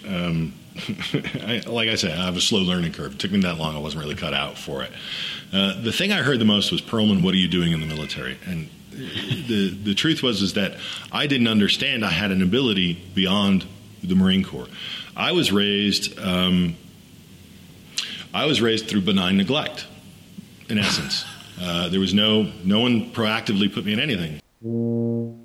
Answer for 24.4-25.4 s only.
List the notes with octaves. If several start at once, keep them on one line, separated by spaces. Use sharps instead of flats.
A#2